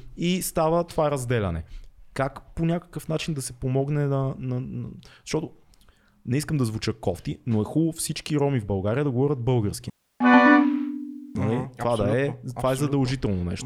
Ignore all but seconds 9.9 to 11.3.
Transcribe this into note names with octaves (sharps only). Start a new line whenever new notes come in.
B3 F#4 B4 D5 F#5
C4
D4
C4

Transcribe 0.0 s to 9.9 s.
и става това разделяне. Как по някакъв начин да се помогне на... на, на защото не искам да звуча кофти, но е хубаво всички роми в България да говорят български.